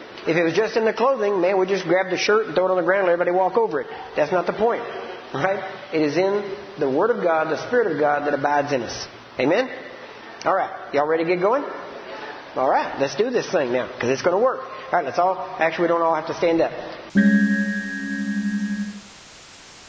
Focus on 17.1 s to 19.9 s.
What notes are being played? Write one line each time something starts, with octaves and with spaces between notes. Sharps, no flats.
G3 G#3 C#4 G6 G#6 A#6